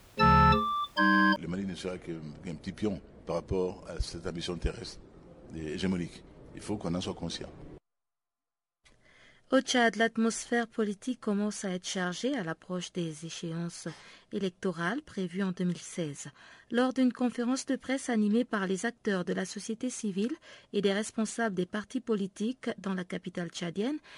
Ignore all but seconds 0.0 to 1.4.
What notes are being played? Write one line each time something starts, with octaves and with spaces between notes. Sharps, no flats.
D2 C#3 F3 A5 E6 A6
D6
G3 D#4 C6 G6 G#6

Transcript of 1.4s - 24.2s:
Le Mali ne sera qu'un petit pion par rapport à cette ambition terrestre hégémonique. Il faut qu'on en soit conscient. Au Tchad, l'atmosphère politique commence à être chargée à l'approche des échéances électorales prévues en 2016. Lors d'une conférence de presse animée par les acteurs de la société civile et des responsables des partis politiques dans la capitale tchadienne,